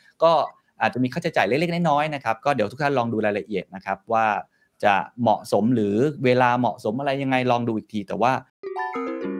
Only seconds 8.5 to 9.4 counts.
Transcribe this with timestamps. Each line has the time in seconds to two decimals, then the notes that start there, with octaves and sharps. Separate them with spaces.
8.63 F#4 G4
8.76 F#5 A5 B5 A6
8.93 C4 A#4 D#6 E6 C7 C#7
9.07 E4 A#4 C5
9.21 G3 C#4 F4 F#4 A#4